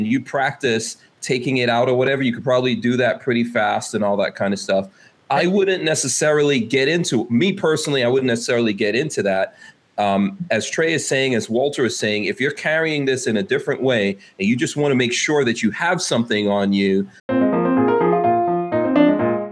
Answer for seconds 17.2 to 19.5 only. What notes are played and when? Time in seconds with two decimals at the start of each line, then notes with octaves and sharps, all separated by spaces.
17.29 A#2 C4
17.41 G#3
17.53 F3 A#3
17.65 C4
17.77 A#2 G#4
17.88 A#4
18.01 F3 G#4
18.12 F4
18.24 A#2 F4
18.47 F3
18.72 A#2 D#4
18.84 C4
18.95 F3 D4
19.08 G#3
19.19 A#2 G#3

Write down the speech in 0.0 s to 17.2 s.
you practice taking it out or whatever, you could probably do that pretty fast and all that kind of stuff. I wouldn't necessarily get into me personally. I wouldn't necessarily get into that. Um, as Trey is saying, as Walter is saying, if you're carrying this in a different way and you just want to make sure that you have something on you,